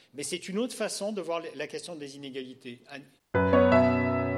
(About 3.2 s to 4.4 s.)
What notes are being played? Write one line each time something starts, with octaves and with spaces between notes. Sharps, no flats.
F#2 B4
B3 C#5
B2 E5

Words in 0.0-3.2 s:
mais c'est une autre façon de voir la question des inégalités.